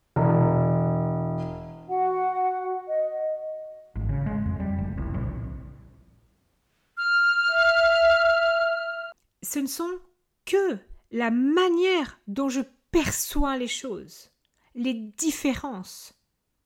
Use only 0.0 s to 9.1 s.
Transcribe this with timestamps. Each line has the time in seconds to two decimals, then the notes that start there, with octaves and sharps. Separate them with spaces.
0.16 E1
1.89 F#4 F#5
2.87 D#5
3.96 G#1
4.09 C#3
4.26 G#3
4.46 F2
4.60 G3
4.78 F1
4.98 C2
5.14 A#1
6.97 F6
7.49 E5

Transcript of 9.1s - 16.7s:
ce ne sont que la manière dont je perçois les choses, les différences.